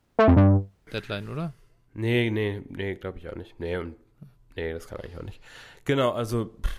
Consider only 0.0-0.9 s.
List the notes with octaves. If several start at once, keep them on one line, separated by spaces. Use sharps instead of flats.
A3
F2
G2